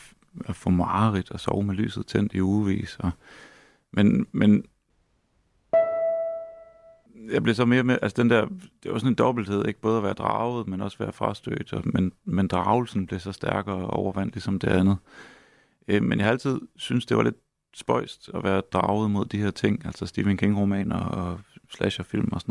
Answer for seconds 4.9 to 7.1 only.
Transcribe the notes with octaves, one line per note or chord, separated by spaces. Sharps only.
E5